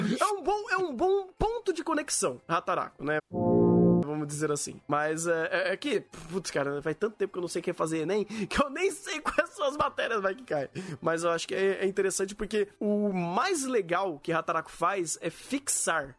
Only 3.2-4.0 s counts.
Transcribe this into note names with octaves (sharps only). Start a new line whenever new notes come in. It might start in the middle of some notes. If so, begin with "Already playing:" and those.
A#1 G#2 F3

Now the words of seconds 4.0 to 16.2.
Vamos dizer assim. Mas é, é, é que, putz, cara, faz tanto tempo que eu não sei o que é fazer Enem que eu nem sei quais são as matérias vai que cai. Mas eu acho que é, é interessante porque o mais legal que Rataraco faz é fixar.